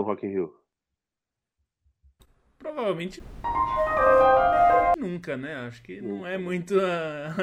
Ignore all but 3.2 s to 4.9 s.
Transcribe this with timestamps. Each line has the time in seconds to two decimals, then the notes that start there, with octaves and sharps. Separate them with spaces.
3.44 A#5
3.55 C6
3.77 D#5
3.87 D#6
3.97 C5 D6
4.07 D#6
4.21 G5
4.37 F5
4.53 D#5 F5
4.70 C5